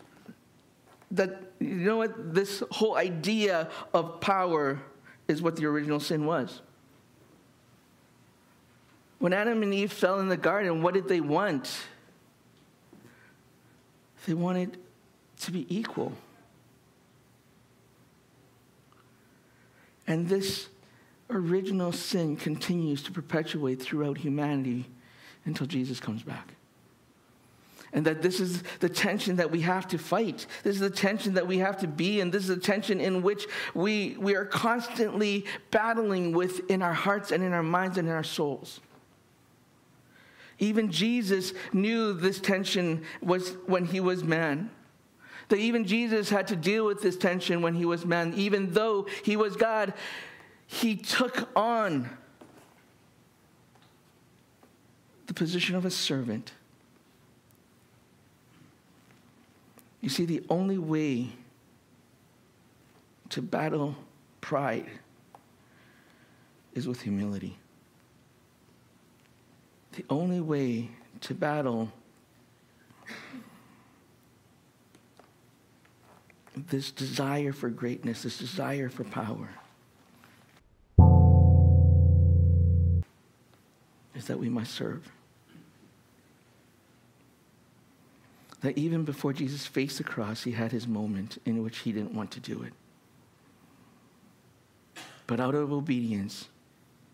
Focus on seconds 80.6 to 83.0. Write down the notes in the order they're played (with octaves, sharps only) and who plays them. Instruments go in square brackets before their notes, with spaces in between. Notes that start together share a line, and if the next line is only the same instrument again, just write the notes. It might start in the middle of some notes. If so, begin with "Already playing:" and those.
[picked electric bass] F2 B2 D3 F3